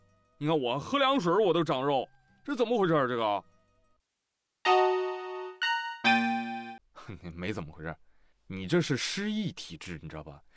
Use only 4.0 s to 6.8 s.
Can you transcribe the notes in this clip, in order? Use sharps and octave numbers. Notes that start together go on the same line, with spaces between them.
F#4 D#5 A5 A#5
A#5 F#6
A#2 G5 A6 D#7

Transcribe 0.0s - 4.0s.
你看我喝凉水我都长肉，这怎么回事？这个？”